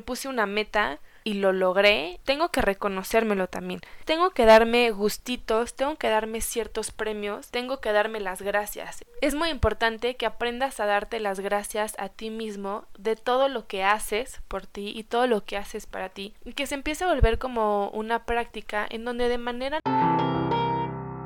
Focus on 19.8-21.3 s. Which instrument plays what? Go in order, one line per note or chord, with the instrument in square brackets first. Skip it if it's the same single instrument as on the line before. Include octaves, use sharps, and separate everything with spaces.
[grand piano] C3 [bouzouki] A4
[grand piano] E3
[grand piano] C3 [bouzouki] A#4
[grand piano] C2
[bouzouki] A#4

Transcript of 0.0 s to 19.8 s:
puse una meta y lo logré, tengo que reconocérmelo también. Tengo que darme gustitos, tengo que darme ciertos premios, tengo que darme las gracias. Es muy importante que aprendas a darte las gracias a ti mismo de todo lo que haces por ti y todo lo que haces para ti. Y que se empiece a volver como una práctica en donde de manera